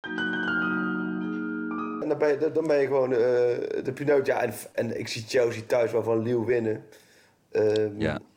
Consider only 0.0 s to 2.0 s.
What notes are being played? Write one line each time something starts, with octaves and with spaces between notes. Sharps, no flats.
F#3 A#3 D#4 F#4 G6
F#6
G6
F#6
F6
F#3 A#3 D#4 F#4 D#6
A#3 D#4 G#4
D6
A#3 D#4 G#4 D#6